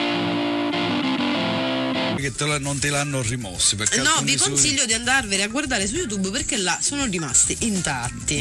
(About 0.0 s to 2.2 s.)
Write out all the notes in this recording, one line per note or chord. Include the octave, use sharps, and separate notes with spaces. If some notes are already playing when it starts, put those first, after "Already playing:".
Already playing: D4 F4
A2 F3
A2 F3 D4 F4
B3 D4
C4 E4
B3 D4
A2 F3 C4 E4
A2 F3 C4 E4